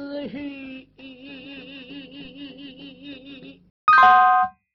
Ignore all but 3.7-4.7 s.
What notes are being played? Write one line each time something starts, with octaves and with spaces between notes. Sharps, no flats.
F#5 C6 D#6 G6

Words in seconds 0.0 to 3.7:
胥。